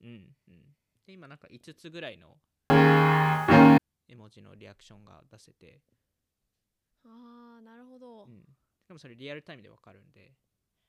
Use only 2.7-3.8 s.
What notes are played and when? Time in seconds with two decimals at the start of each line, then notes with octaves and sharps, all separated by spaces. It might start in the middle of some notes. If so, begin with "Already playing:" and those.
Already playing: D#2 D#3 A#3 C#4 G#4
3.48 D#2 D#3 A#3 C#4